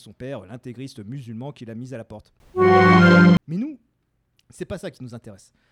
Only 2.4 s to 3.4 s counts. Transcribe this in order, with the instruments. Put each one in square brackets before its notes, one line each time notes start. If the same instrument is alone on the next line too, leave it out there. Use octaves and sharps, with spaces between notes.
[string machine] G2 F3 C6 [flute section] F#4
[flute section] C5 F6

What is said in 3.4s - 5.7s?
Mais nous, c'est pas ça qui nous intéresse.